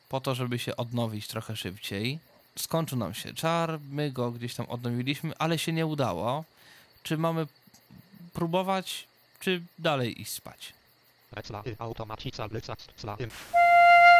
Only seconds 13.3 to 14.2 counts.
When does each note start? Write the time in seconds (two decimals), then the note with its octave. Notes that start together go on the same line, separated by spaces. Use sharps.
13.54 F5